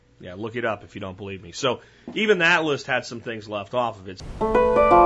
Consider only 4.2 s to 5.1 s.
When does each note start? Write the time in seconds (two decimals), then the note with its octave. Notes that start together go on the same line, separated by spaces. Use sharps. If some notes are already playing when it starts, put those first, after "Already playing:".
4.41 A3
4.54 B4
4.76 D5
4.91 F3